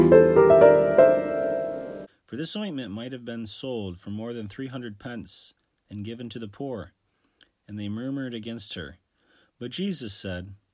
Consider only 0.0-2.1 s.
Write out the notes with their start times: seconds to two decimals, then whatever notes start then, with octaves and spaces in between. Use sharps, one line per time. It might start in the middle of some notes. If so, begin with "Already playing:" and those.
Already playing: E2 E3 G3 F4
0.12 A4 C5
0.36 G4 A#4
0.50 E5
0.61 A#4 D5
0.98 C5 E5